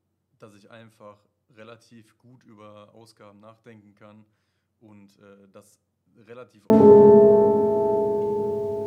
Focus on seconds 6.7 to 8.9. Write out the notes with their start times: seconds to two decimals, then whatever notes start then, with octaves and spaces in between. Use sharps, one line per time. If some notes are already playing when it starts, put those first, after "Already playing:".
Already playing: A3
6.80 G#3